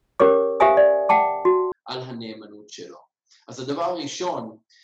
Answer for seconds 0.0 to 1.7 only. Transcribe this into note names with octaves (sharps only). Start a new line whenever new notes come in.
C#4 G4 A#4 C#5 D6
G4 C5 E5 F5 G#5 D#6
D5
F#5 G5 A5 D6
F#4